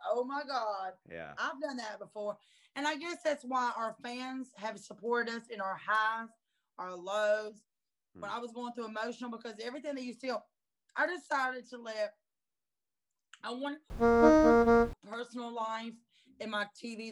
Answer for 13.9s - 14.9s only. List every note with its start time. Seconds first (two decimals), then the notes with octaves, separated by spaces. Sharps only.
14.00 A#3
14.22 D#4
14.44 A#3
14.66 A#3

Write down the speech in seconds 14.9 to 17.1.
my personal life and my TV